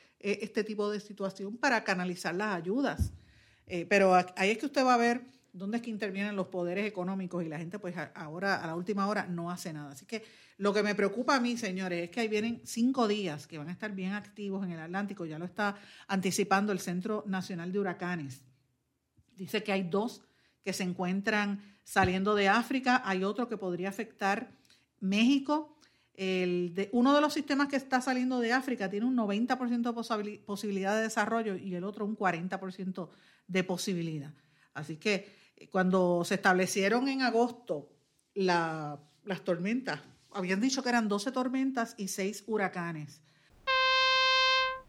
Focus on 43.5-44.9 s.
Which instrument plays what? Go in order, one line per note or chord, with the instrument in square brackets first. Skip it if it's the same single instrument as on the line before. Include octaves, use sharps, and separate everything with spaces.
[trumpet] C5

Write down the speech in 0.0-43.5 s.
eh, este tipo de situación, para canalizar las ayudas. Eh, pero ahí es que usted va a ver dónde es que intervienen los poderes económicos y la gente pues ahora a la última hora no hace nada. Así que lo que me preocupa a mí, señores, es que ahí vienen cinco días que van a estar bien activos en el Atlántico, ya lo está anticipando el Centro Nacional de Huracanes. Dice que hay dos que se encuentran saliendo de África, hay otro que podría afectar México. El de, uno de los sistemas que está saliendo de África tiene un 90% de posibilidad de desarrollo y el otro un 40% de posibilidad. Así que eh, cuando se establecieron en agosto las tormentas, habían dicho que eran 12 tormentas y 6 huracanes,